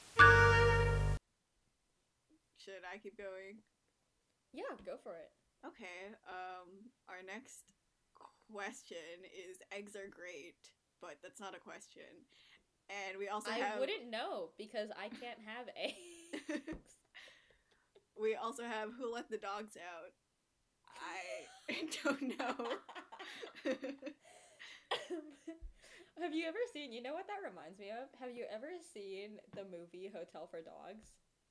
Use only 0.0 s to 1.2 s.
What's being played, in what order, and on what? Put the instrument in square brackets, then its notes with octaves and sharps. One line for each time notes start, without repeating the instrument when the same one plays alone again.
[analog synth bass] G1 [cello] A#4 [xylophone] D6 F#6 G#6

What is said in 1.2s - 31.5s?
should I keep going? yeah, go for it. Okay. Um, our next question is eggs are great, but that's not a question. And we also I have wouldn't know because I can't have eggs. we also have who let the dogs out. I don't know. have you ever seen? You know what that reminds me of? Have you ever seen the movie Hotel for Dogs?